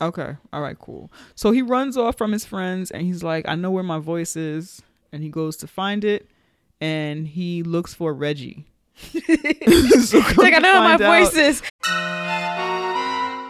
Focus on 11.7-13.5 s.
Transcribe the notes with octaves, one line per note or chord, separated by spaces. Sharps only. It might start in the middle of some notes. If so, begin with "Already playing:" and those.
F3 D#5 E6 F#6 A#6
F5 A5
A#3 F#4 A#5
C4 A#4 B5